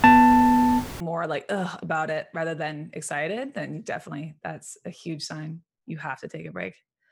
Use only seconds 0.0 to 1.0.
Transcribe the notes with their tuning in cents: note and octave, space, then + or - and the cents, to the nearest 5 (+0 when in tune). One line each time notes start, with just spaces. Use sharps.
B3 +0 A5 +10